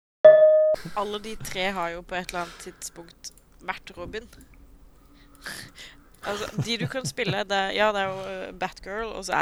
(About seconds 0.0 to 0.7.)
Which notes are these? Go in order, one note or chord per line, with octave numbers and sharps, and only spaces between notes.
D#5